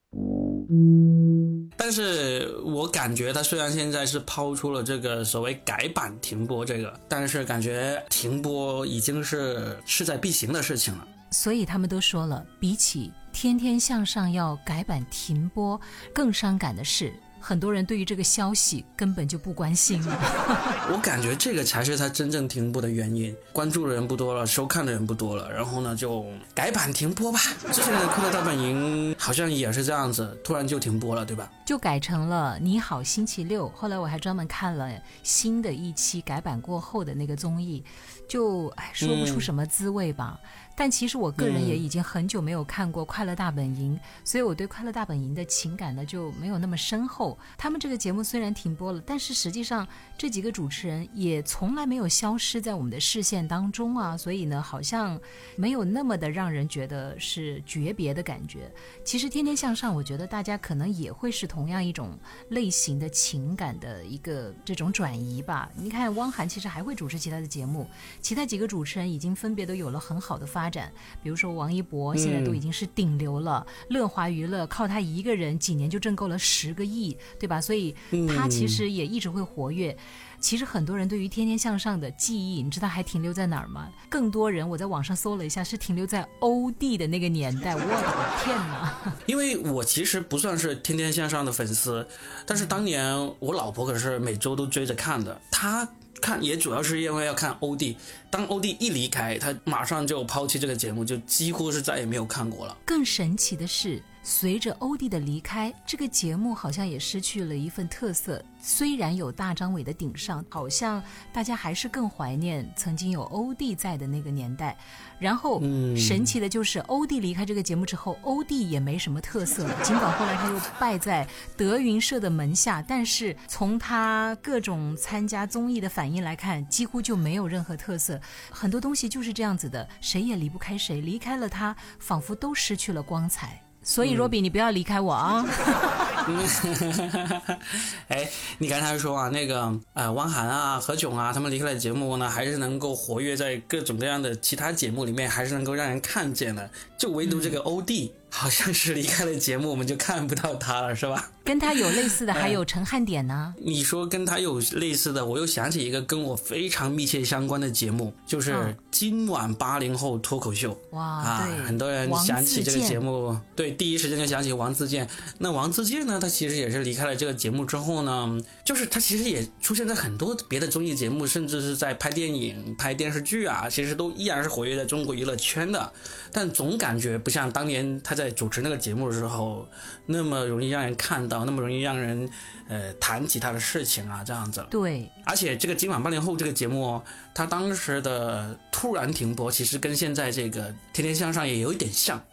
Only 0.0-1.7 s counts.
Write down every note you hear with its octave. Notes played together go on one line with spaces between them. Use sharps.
G1
E3